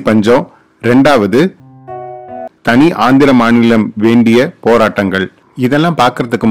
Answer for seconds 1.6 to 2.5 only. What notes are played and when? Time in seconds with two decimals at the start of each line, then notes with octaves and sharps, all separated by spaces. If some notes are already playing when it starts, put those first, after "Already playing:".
Already playing: C3
1.88 F#4 D#5 E5
2.28 B3 E5